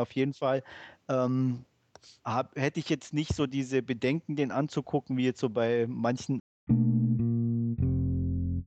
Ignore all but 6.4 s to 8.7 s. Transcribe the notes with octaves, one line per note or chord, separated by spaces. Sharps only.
B2 A3 A#3 D4
A#2
F1 C3